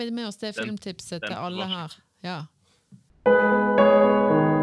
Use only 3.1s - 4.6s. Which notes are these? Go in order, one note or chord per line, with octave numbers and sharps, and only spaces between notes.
G#3 B4
B3
G#3 C#5
B3
D#3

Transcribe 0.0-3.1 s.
vi med oss det Den- filmtipset den til alle her. Ja.